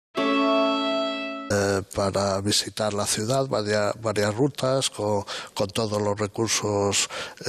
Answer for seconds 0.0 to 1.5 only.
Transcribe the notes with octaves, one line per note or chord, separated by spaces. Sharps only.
A3 C#4 E5 D6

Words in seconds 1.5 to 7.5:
para visitar la ciudad, varias, rutas con, con todos los recursos